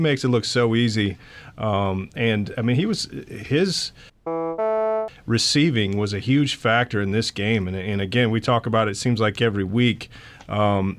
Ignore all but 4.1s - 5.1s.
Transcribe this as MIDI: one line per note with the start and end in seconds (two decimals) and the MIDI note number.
4.26 4.52 52
4.58 5.06 57